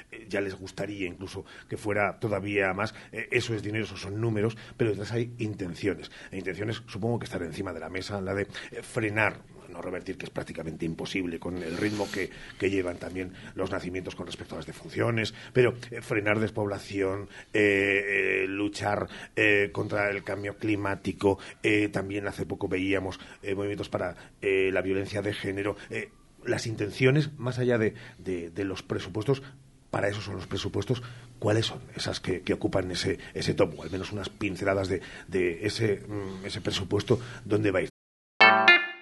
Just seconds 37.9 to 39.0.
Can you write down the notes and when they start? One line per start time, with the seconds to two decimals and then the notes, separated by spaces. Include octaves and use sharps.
38.41 A2 G3 A4
38.68 F4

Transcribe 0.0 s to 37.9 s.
ya les gustaría incluso que fuera todavía más, eso es dinero, esos son números, pero detrás hay intenciones. E intenciones supongo que están encima de la mesa, la de frenar no revertir, que es prácticamente imposible con el ritmo que, llevan también los nacimientos con respecto a las defunciones, pero eh, frenar despoblación, eh, eh, luchar contra el cambio climático, también hace poco veíamos movimientos para la violencia de género las intenciones, más allá de, los presupuestos, para eso son los presupuestos. ¿Cuáles son esas que, ocupan ese, ese tomo? Al menos unas pinceladas de, de ese, mm, ese presupuesto, ¿dónde va a ir?